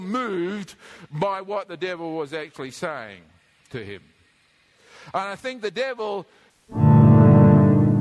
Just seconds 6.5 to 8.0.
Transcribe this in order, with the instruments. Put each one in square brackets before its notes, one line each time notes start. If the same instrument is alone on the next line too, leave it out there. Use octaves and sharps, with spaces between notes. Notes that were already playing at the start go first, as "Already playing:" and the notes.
[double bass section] G2 A#2 D3 D#3 A3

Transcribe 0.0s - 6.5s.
moved by what the devil was actually saying to him. And I think the devil,